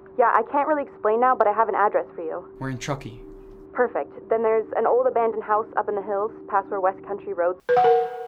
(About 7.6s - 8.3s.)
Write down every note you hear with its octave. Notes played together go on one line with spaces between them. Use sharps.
B4
F#5
A#4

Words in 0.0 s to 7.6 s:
Yeah, I can't really explain now, but I have an address for you. We're in Truckee. Perfect. Then there's an old abandoned house up in the hills, past where West Country Road